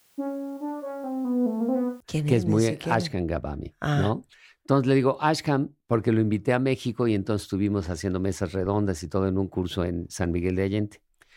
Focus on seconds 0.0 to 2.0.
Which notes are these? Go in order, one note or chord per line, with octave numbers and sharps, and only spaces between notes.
C#4
D4
C#4
C4
B3
A3
A#3
C4
B3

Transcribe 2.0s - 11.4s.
¿Quién que es? muy. Ashkan Gabami, Ah. ¿no? Entonces le digo, Ashkan, porque lo invité a México y entonces estuvimos haciendo mesas redondas y todo en un curso en San Miguel de Allende.